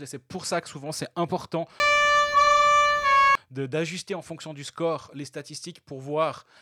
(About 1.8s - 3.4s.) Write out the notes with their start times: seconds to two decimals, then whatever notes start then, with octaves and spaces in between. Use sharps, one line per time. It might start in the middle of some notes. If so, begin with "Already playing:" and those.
Already playing: D5
2.34 D5
3.04 C#5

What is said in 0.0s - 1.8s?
Et c'est pour ça que souvent, c'est important